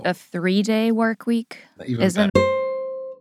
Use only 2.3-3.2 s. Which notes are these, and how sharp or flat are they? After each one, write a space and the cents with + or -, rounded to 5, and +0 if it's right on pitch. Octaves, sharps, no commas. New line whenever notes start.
C5 +10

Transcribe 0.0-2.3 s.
a three day work week Even isn't better.